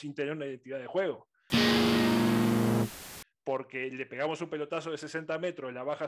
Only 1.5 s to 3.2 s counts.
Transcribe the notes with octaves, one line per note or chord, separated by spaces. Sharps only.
A#2 G#3